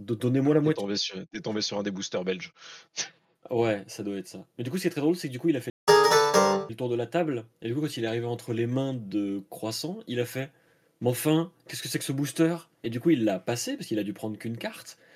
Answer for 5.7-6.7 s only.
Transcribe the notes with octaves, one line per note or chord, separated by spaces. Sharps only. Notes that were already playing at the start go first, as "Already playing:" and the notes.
D3 G#4 A#4
A#4
D3 A4 B4
G2 A#4 C5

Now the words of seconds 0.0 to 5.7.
Donnez-moi la moitié. tombé, sur, t'es tombé sur un des boosters belges. Ouais, ça doit être ça. Mais du coup, ce qui est très drôle, c'est que du coup, il a fait